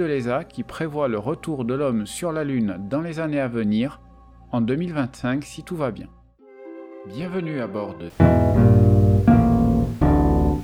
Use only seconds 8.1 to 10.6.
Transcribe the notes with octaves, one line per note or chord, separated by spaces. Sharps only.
E2 G#2 B2 E3
A#1 G2 A#2
D#1 A1 A#2 A#3
D1 A1 D3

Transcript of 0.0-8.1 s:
l'ESA qui prévoit le retour de l'homme sur la Lune dans les années à venir, en 2025 si tout va bien. Bienvenue à bord de